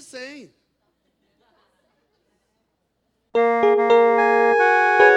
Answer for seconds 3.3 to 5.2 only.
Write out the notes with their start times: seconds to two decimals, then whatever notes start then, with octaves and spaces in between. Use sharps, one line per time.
3.35 A#3 A#4
3.63 G#4
3.77 A#3
3.90 A#4
4.18 G#5
4.59 F#4
5.00 G#4 B4 C#5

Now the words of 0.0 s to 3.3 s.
100.